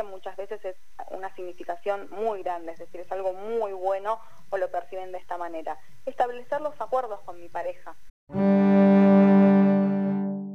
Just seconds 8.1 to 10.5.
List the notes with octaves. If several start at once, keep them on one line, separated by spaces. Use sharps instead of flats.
D3 G3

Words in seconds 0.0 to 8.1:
muchas veces es una significación muy grande, es decir, es algo muy bueno o lo perciben de esta manera. Establecer los acuerdos con mi pareja,